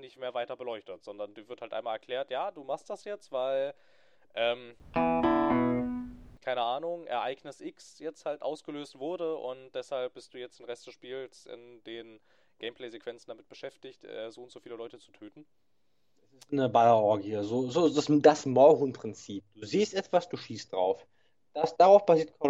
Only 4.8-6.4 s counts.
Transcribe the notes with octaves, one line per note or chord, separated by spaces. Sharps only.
E3 B3
D3 E4
B2 B3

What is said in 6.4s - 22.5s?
keine Ahnung, Ereignis X jetzt halt ausgelöst wurde und deshalb bist du jetzt den Rest des Spiels in den Gameplay-Sequenzen damit beschäftigt, äh, so und so viele Leute zu töten. Das ist eine Ballerorgie, so, so das, das Moorhuhn-Prinzip. Du siehst etwas, du schießt drauf. Das, darauf basiert Call